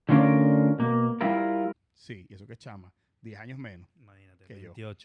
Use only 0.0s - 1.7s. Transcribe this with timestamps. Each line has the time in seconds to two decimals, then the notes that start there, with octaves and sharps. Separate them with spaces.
0.09 D3 A3 C#4 F4 A#4 D5
0.79 B2 A#3
1.21 G3 E4 F4 A#4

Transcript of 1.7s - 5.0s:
Sí, y eso que es chama. 10 años menos Imagínate, Que yo.